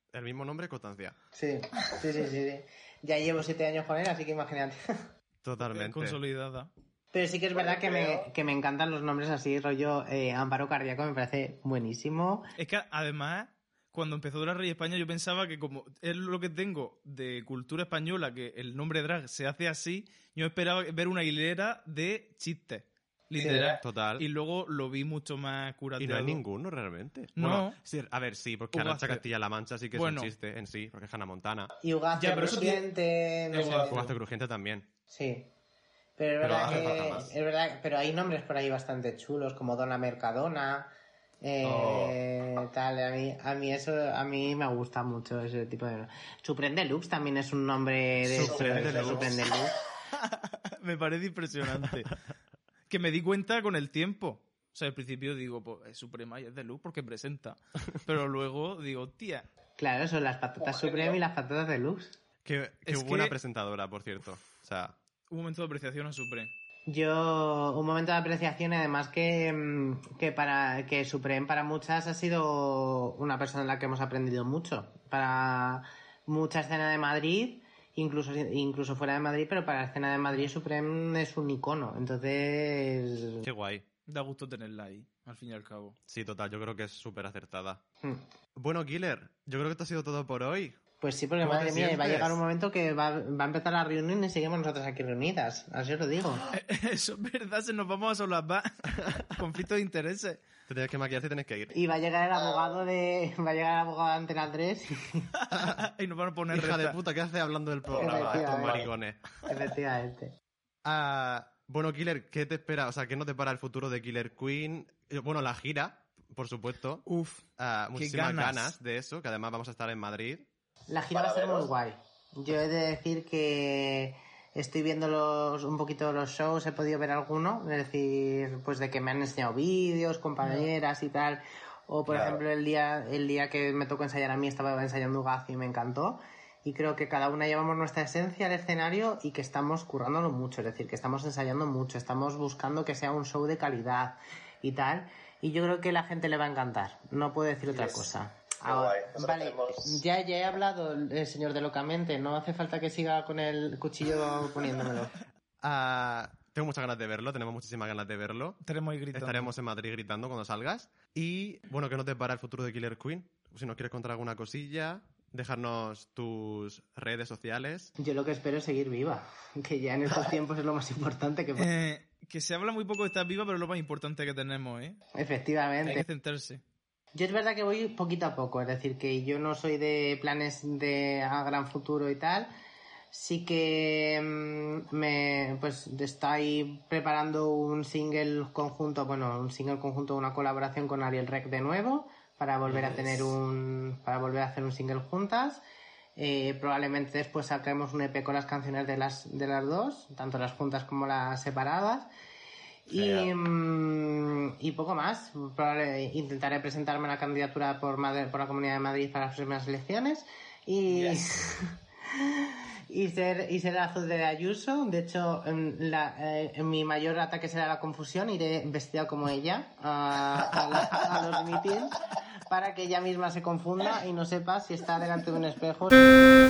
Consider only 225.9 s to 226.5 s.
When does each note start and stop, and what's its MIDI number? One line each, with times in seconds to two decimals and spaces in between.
225.92 226.46 60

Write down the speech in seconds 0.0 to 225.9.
el mismo nombre es Constancia. Sí, sí, sí, sí. sí. Ya llevo siete años con él, así que imagínate. Totalmente. Consolidada. Pero sí que es verdad que me, que me encantan los nombres así, rollo eh, Amparo Cardíaco, me parece buenísimo. Es que además, cuando empezó la Rey España, yo pensaba que como es lo que tengo de cultura española, que el nombre drag se hace así, yo esperaba ver una hilera de chistes. Literal. Total. Y luego lo vi mucho más Y curateado. no hay ninguno realmente. No. Bueno, sí, a ver, sí, porque Ugace. Arancha Castilla-La Mancha sí que es Bueno. un chiste en sí, porque es Hannah Montana. Y Ugacia Ya, pero eso Crujiente, no Crujiente también. Sí. Pero es verdad que, es verdad, pero hay nombres por ahí bastante chulos, como Dona Mercadona, eh, Oh. tal, a mí, a mí eso, a mí me gusta mucho ese tipo de... Supreme Deluxe también es un nombre de... Supreme de Deluxe. Supreme Deluxe. me parece impresionante. que me di cuenta con el tiempo. O sea, al principio digo, pues es Suprema y es de luz porque presenta. Pero luego digo, tía, Claro, son las patatas Supreme y las patatas Deluxe. Qué, qué Es buena que- presentadora, por cierto. O sea, un momento de apreciación a Supreme. Yo, un momento de apreciación y además que, mm, que para, que Supreme para muchas ha sido una persona en la que hemos aprendido mucho. Para mucha escena de Madrid, incluso, incluso fuera de Madrid, pero para la escena de Madrid Supreme es un icono. Entonces, qué guay. Da gusto tenerla ahí, al fin y al cabo. Sí, total, yo creo que es súper acertada. mm, Bueno, Killer, yo creo que esto ha sido todo por hoy. Pues sí, porque ¿Cómo madre mía, va a llegar un momento que va, va a empezar la reunión y seguimos nosotros aquí reunidas. Así os lo digo. Eso es verdad, se nos vamos a solapar. Conflicto de intereses. Te tienes que maquillar y tienes que ir. Y va a llegar el abogado de, va a llegar el abogado de Antena 3 y nos van a poner Hija de puta, ¿qué haces hablando del programa? Estos maricones. Efectivamente. Ah, bueno, Killer, ¿qué te espera? O sea, ¿qué no te para el futuro de Killer Queen? Eh, Bueno, la gira, por supuesto. Uf, Ah, qué muchísimas ganas. ganas. de eso, que además vamos a estar en Madrid. La gira va a ser muy guay. Yo he de decir que estoy viendo los, un poquito los shows, he podido ver alguno, es decir, pues de que me han enseñado vídeos, compañeras y tal. O por Claro. ejemplo el día, el día que me tocó ensayar a mí estaba ensayando Ugacio y me encantó. y creo que cada una llevamos nuestra esencia al escenario y que estamos currándolo mucho, es decir, que estamos ensayando mucho, estamos buscando que sea un show de calidad y tal. Y yo creo que la gente le va a encantar, no puedo decir otra Yes. cosa. Qué Ahora, guay. Vale, tenemos- ya, ya he hablado el señor de locamente, no hace falta que siga con el cuchillo poniéndomelo. Ah, tengo muchas ganas de verlo, tenemos muchísimas ganas de verlo. Estaremos gritando. Estaremos en Madrid gritando cuando salgas. Y bueno, que no te para el futuro de Killer Queen. Si nos quieres contar alguna cosilla, dejarnos tus redes sociales. Yo lo que espero es seguir viva, que ya en estos tiempos es lo más importante que... Eh, que se habla muy poco de estar viva, pero es lo más importante que tenemos, ¿eh? Hay Efectivamente. que centrarse. Yo es verdad que voy poquito a poco, es decir, que yo no soy de planes de a gran futuro y tal. Sí que mm, me pues estoy preparando un single conjunto, bueno, un single conjunto, una colaboración con Ariel Rec de nuevo para volver a tener un para volver a hacer un single juntas. Eh, probablemente después saquemos un EP con las canciones de las de las dos, tanto las juntas como las separadas. Y, mm, y poco más. Intentaré presentarme a la candidatura por, Madrid- por la Comunidad de Madrid para las próximas elecciones. Y, y ser y ser azul de Ayuso. De hecho, en, la- eh, mi mayor ataque será la confusión. Iré vestida como ella a, a la- a los meetings para que ella misma se confunda y no sepa si está delante de un espejo,